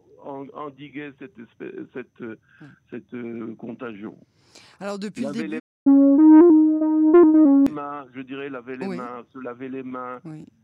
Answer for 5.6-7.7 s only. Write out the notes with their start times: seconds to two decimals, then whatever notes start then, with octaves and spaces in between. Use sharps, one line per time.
5.86 C#4
6.18 D#4
6.41 F4
6.50 D#4
6.81 D#4
7.14 F4
7.23 D#4
7.34 D#4
7.45 C#4